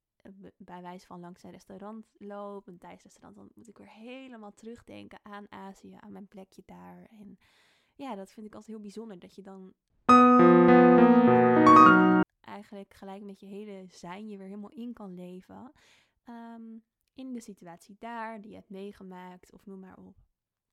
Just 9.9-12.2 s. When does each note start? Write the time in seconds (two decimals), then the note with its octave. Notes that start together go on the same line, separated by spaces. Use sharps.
10.09 B3 D#6
10.39 F3
10.68 B3
10.98 A#3
11.27 B2
11.56 D#4
11.67 C#6
11.76 D#6
11.86 F#3 F6